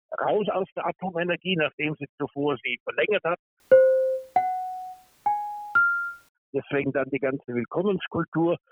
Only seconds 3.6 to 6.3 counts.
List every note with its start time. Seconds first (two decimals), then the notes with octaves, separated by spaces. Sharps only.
3.72 C5
4.36 F#5
5.26 G#5
5.75 F6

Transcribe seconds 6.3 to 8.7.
Deswegen dann die ganze Willkommenskultur